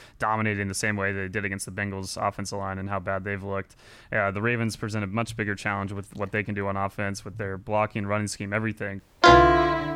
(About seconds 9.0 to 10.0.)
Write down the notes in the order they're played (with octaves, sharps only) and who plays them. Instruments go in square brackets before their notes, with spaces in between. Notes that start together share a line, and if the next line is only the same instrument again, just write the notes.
[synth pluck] C2 B4 G#6 [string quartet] D3 E4 [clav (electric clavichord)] F4